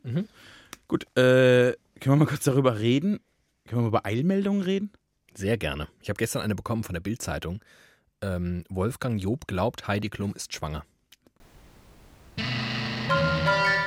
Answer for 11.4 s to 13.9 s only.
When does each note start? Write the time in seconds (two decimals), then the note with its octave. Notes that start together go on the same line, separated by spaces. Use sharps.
12.38 B2 A3
13.09 E2 D#3 C#5 C6 F6
13.46 G4 D5 B5 F6
13.65 A6 C#7